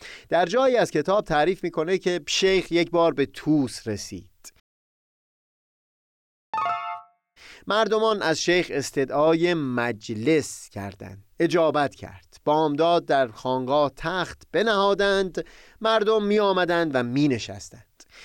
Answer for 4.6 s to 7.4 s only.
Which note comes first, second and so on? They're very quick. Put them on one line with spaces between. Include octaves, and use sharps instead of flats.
A5 D#6 C#6 F5 E6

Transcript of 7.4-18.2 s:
مردمان از شیخ استدعای مجلس کردند. اجابت کرد. بامداد در خانقاه تخت بنهادند مردم می آمدند و می نشستند